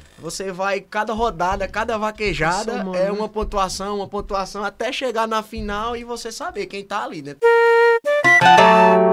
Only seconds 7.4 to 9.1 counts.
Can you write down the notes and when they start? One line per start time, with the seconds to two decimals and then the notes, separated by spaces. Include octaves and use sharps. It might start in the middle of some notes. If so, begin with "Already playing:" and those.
7.42 A#4
8.05 D5
8.24 F4 B6
8.41 F3 F#5 A5
8.57 F#3 A3 G4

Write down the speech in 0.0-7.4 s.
Você vai, cada rodada, cada vaquejada Somando, é né? uma pontuação, uma pontuação, até chegar na final e você saber quem tá ali dentro